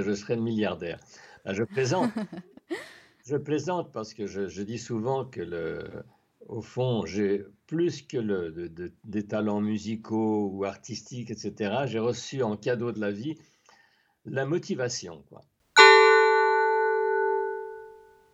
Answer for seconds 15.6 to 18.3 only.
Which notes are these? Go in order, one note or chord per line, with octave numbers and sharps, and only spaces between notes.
G4 A4 A5 F#6